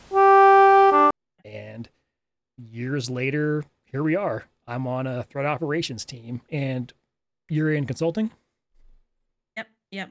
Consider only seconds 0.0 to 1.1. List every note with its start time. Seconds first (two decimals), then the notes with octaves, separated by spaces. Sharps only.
0.14 G4
0.92 D4